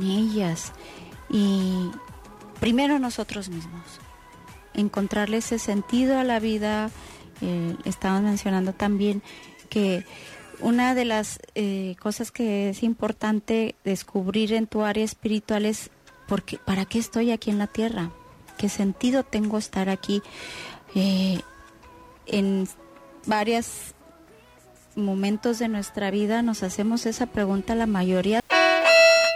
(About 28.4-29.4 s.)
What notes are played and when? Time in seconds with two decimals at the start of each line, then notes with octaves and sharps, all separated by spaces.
28.50 E4 F#4
28.84 E5 F6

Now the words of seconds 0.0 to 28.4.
ellas y primero nosotros mismos encontrarle ese sentido a la vida. Eh, mencionando también que una de las eh, cosas que es importante descubrir en tu área espiritual es porque, ¿para qué estoy aquí en la tierra? ¿Qué sentido tengo estar aquí? Eh, en varios momentos de nuestra vida nos hacemos esa pregunta la mayoría